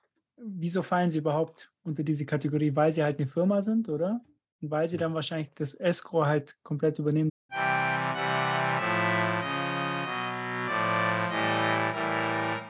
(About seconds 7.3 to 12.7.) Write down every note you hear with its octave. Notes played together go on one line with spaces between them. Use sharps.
C3 E3 G3 G5
C3 E3 G3 F#5
A2 F3 E5
C#3 F3 D#5
B2 F#3
A2 F3 D5
A2 E3 G3 D#5
A2 E3 G3 A#4